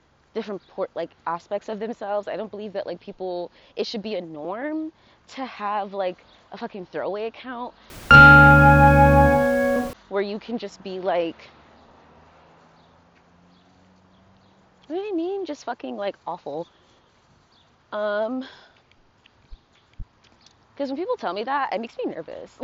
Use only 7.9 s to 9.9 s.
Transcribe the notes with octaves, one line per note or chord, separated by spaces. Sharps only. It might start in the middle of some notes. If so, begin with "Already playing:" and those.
D2 D3 B3 C#5 G#5 F6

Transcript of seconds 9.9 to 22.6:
where you can just be like You know what I mean? Just fucking like awful. Um, because when people tell me that, it makes me nervous.